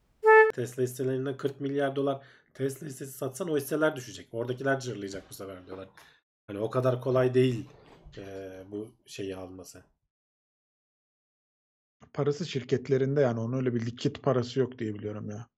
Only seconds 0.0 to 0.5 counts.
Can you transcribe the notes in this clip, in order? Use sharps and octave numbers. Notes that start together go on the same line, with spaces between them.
A4